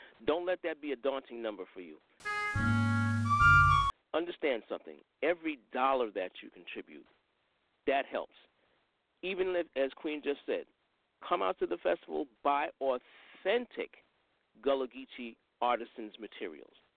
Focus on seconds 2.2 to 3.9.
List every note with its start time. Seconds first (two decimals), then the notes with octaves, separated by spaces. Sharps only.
2.26 G#4
2.55 G#2 A#3 C#4
3.26 D6
3.40 G#1 F2 C#3 F6
3.69 C#6